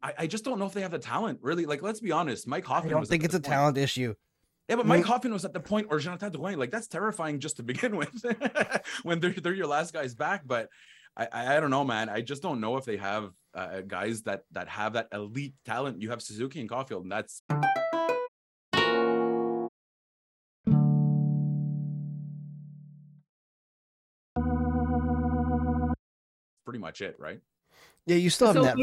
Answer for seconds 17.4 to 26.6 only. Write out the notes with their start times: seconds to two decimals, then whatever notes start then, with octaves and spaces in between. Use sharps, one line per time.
17.50 D3
17.63 G5
17.76 E5
17.93 E4
18.09 B4
18.73 A#2 E3 F#4 A#4 C5
18.93 C#4
20.67 D3 E3 F#3 A3
24.36 D#2 B3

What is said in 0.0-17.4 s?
I, I, just don't know if they have the talent. Really, like let's be honest, Mike Hoffman. I don't think it's a point. talent issue. Yeah, but Mike Hoffman was at the point, or Jonathan Drouin, like that's terrifying just to begin with, when they're they're your last guys back. But I, I don't know, man. I just don't know if they have uh, guys that that have that elite talent. You have Suzuki and Caufield, and that's